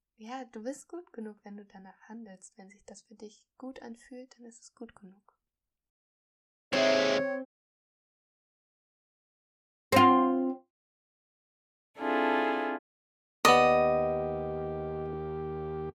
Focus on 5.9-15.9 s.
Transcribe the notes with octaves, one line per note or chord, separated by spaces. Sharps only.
D#2 G#3 C4 C#5 E5
C4 F4
C4 D4 E4 F4 G#4 A4
D#2 B3 G4 D5 D#5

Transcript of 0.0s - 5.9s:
Ja, du bist gut genug, wenn du danach handelst. Wenn sich das für dich gut anfühlt, dann ist es gut genug.